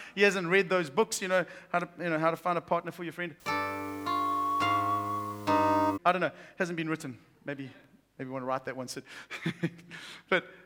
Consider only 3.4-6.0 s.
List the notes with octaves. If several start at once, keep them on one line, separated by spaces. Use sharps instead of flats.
G2 A4 D5
F4 C#6
G#2 F5
G2 D#4